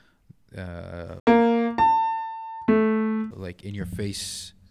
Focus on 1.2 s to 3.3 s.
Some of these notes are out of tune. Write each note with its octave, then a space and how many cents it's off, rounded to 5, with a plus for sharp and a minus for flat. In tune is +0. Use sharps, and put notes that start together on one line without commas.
A#3 -5
A5 +30
A3 -10